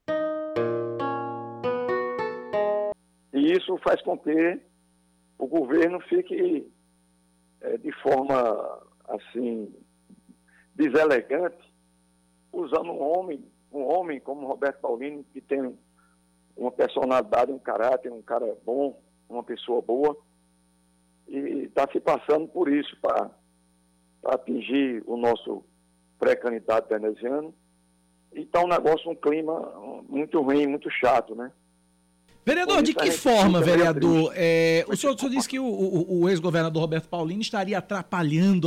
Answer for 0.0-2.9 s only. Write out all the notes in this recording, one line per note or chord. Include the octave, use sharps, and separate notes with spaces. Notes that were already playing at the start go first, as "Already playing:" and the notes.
D#4
A#2
C#4
B3
F#4
A4
G#3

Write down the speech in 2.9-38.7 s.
E isso faz com que o governo fique é, de forma assim deselegante, usando um homem, um homem como Roberto Paulino, que tem uma personalidade, um caráter, um cara bom, uma pessoa boa, e está se passando por isso para atingir o nosso pré-candidato veneziano. E está um negócio, um clima muito ruim, muito chato, né? Vereador, de que forma, vereador? é, o, senhor, o senhor disse que o, o- o ex-governador Roberto Paulino estaria atrapalhando